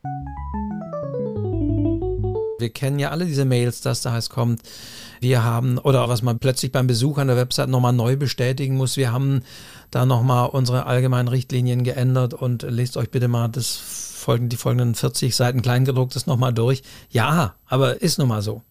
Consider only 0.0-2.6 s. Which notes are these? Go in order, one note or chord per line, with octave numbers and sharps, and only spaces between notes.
C#3 F#5
C#2
G#5
C#2 B5
G#3 A5
E3 F#5
E3 E5
D5
C#3 C#5
B4
G#3
A4
G#2 G#4
F#4
G#1 E4
D4
G#2 E4
D4
G#1 E4
G#1 F#4
G#2
F#4
A4